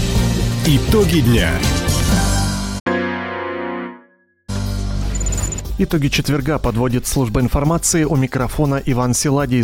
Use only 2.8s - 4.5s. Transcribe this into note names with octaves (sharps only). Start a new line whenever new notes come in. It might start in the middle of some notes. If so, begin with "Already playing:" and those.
F#2 B3 F4 C5 G#6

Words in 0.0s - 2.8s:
Итоги дня.